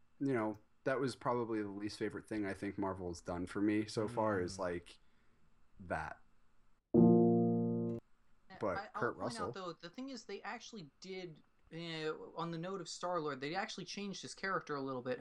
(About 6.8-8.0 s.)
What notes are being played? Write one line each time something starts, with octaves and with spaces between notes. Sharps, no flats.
A#2 F3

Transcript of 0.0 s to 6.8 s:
you know that was probably the least favorite thing I think Marvel has done for me so far is like that.